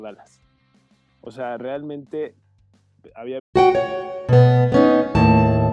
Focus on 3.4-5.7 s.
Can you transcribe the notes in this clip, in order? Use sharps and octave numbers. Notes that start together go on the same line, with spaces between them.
F#4 F#5 G5
C#5
B2 B3
B3 C#4 D#4
D#2 A2 A5